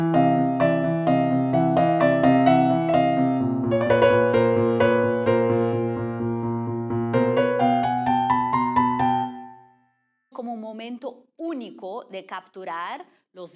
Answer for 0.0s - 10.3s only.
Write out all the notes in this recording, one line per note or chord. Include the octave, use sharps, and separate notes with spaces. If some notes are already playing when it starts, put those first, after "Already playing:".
Already playing: E3
C3 D#5 F5
C3
E3 D5 E5
E3
C3 D#5 F5
C3
E3 E5 F#5
E3 D#5 F5
C3 D5 E5
C3 D#5 F5
E3 E5 F#5
E3
E5
C3 D#5 F5
C3
A#2
A#2
C#5
D5
A#2 B4 C#5
B4 C#5
A#2
A#2 A#4 C5
A#2
A#2 B4 C#5
A#2
A#2 A#4 C5
A#2
A#2
A#2
A#2
A#2
A#2
A#2
B2 A#4 C5
B2 B4 C#5
B2 F5 G5
B2 F#5 G#5
B2 G5 A5
B2 A5 B5
B2 A#5 C6
B2 A5 B5
B2 G5 A5